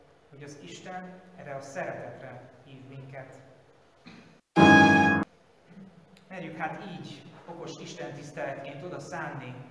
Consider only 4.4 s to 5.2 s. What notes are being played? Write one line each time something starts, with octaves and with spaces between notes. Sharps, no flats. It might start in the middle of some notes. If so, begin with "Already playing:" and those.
G#1 F#2 E3 G#3 G#5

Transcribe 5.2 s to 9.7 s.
Merjük hát így okos Isten tiszteletként oda szánni